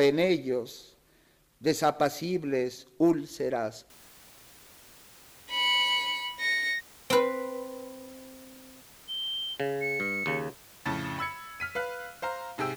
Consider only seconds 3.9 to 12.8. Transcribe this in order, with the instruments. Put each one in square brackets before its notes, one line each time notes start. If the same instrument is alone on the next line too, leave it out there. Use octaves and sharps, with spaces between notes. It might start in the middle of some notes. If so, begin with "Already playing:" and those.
[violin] B5 C#7
A#6 C#7
[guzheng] C4 B4
[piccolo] G7
[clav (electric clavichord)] C#3
[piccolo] C#7
[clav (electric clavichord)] G2
D#2 C#3
[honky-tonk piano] F2 A2 C#3 A5 A6
B5 E6 G#6 C#7
F6 B6 D#7
B4 F5 F#6
C5 F5 A#5
G#2 C3 G#4 G5 E6